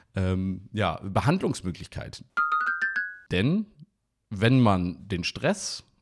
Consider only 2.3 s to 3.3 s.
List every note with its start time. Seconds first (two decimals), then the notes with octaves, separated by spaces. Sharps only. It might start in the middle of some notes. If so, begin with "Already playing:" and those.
2.37 D#6 F6
2.52 D#6 F6
2.61 F#6
2.67 F6 G6
2.82 G6 A6
2.96 F#6 G#6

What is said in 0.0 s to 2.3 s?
ähm, ja, Behandlungsmöglichkeit.